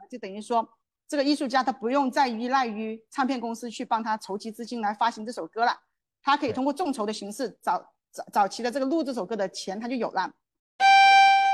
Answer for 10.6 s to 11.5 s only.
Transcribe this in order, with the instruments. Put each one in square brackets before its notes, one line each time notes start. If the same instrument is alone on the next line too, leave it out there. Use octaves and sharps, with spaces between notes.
[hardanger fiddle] G5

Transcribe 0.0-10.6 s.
就等于说，这个艺术家他不用再依赖于唱片公司去帮他筹集资金来发行这首歌了，他可以通过众筹的形式早早早期的这个录这首歌的钱他就有了